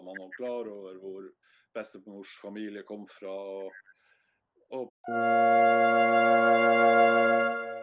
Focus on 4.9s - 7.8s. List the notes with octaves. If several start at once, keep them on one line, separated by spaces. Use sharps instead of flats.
A#2 C#5 F5